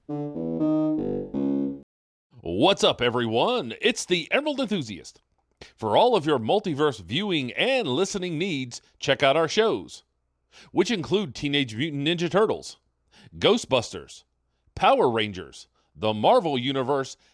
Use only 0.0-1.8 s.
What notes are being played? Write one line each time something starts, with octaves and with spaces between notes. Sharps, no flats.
D3
E2
D#3
G1
C#2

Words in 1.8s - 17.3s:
What's up, everyone? It's the Emerald Enthusiast. For all of your multiverse viewing and listening needs, check out our shows, which include Teenage Mutant Ninja Turtles, Ghostbusters, Power Rangers, the Marvel Universe,